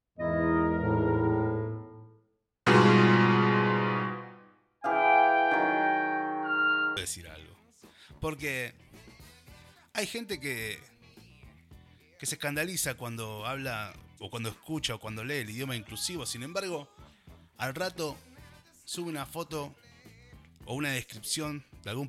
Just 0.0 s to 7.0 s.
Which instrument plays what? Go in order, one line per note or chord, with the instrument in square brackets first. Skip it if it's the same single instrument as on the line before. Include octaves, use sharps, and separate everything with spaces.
[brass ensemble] E2 G#2 A#4 [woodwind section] E4 D#5
[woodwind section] A2
[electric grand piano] G#2 B2 G3 F4 F#4 G#4
[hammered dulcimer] E3 G#4 F5 [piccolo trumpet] G5
[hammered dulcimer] D#3 F#3
[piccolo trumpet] F6